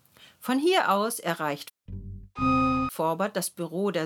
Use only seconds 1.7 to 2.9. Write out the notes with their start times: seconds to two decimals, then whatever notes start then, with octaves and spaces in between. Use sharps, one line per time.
1.88 F#1 G2
2.38 D#1 C3 C4 D#6